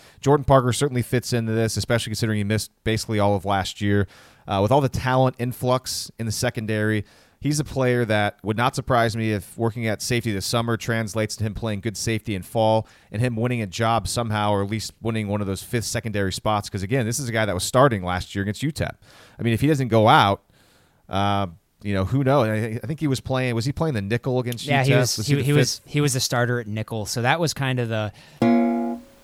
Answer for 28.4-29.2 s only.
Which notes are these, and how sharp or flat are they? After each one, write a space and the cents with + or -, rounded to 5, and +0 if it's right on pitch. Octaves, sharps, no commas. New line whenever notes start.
A#3 +45 C#4 +0 F4 -30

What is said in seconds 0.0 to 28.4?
Jordan Parker certainly fits into this, especially considering he missed basically all of last year. Uh, with all the talent influx in the secondary, he's a player that would not surprise me if working at safety this summer translates to him playing good safety in fall and him winning a job somehow, or at least winning one of those fifth secondary spots. Because again, this is a guy that was starting last year against UTEP. I mean, if he doesn't go out, uh, you know who knows? I think he was playing. Was he playing the nickel against? Yeah, UTEP? he was. was he, he, he was. He was the starter at nickel. So that was kind of the